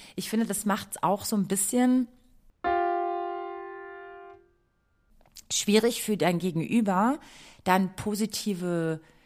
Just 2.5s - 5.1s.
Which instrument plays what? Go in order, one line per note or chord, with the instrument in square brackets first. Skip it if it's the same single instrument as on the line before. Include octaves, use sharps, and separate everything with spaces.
[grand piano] F4 G4